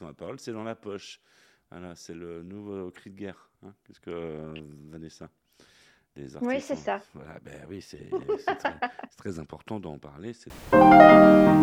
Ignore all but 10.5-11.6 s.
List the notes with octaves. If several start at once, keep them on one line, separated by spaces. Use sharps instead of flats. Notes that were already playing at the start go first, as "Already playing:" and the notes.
D#3 G3 A#3 C5
G5
F5
D#5
D#3 G3 A#3 F5
D#3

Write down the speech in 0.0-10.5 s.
en parole, c'est dans la poche. Voilà, c'est le nouveau cri de guerre. Hein. Qu'est-ce que euh, Vanessa? Oui, c'est ça. Voilà, ben oui, c'est très, important d'en parler, c'est